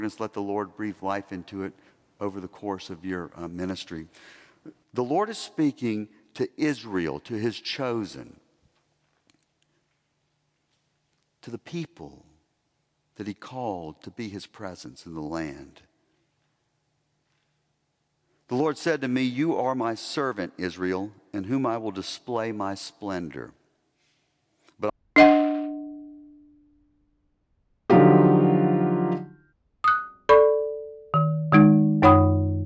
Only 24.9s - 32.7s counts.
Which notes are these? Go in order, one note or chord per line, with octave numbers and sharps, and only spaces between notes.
D4 D#5 F#5
D3 F3 F#3 D#4 F4 G4
D#6 F#6
A4 D5 B5 C#6
D#3
D#3 G#3 D#4
F#2 D#4 C#5 F#5 B5 D#6